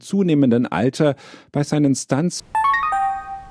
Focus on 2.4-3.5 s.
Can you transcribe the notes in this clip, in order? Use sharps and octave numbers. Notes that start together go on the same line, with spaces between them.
A5
C#6
A#6
D#6
G5